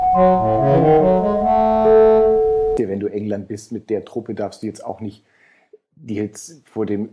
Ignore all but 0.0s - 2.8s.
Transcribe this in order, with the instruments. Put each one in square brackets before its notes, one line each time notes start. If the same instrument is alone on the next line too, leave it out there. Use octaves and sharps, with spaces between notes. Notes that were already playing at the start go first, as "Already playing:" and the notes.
Already playing: [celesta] F#5
[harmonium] F#3 [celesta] C6
[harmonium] A2
[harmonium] C#3 [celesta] E5
[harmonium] E3
D#3
[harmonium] F#3 [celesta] A4
[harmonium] G#3
G#3
[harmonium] A3 [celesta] F#5
[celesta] A4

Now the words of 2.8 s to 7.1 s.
dir, wenn du England bist, mit der Truppe darfst du jetzt auch nicht die jetzt vor dem